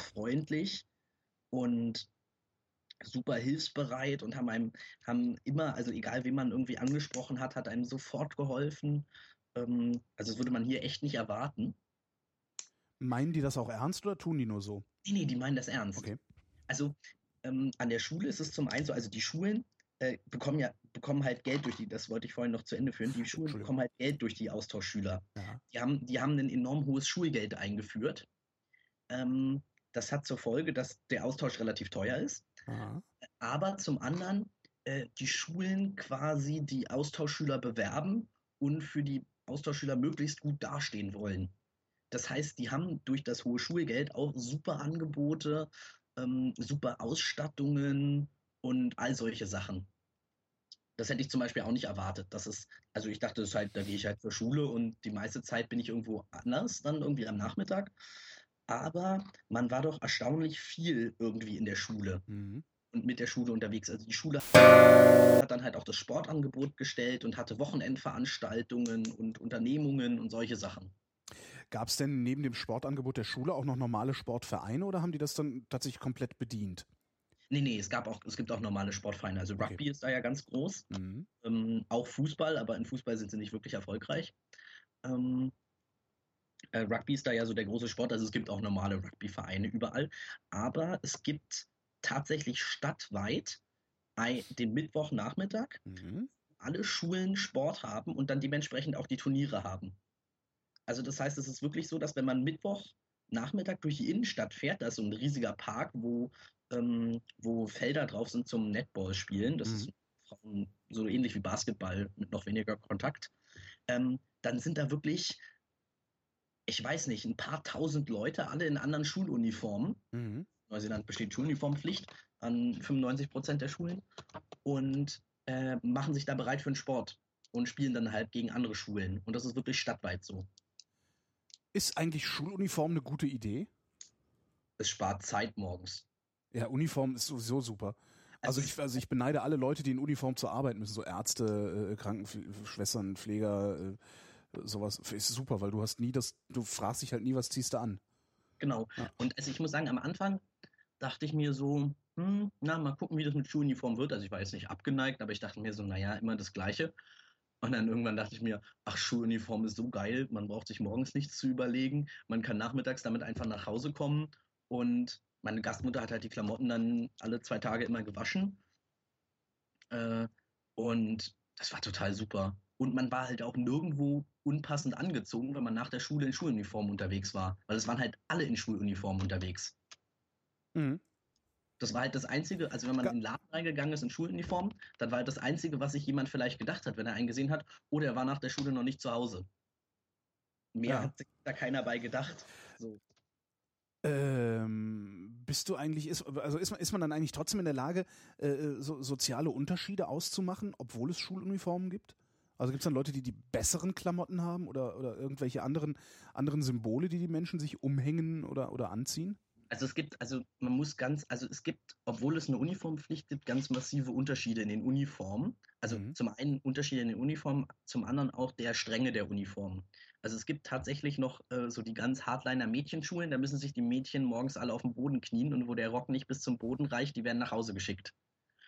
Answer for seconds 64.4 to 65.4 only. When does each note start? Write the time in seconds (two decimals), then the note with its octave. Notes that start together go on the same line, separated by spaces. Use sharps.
64.54 G2 B2 F3 D4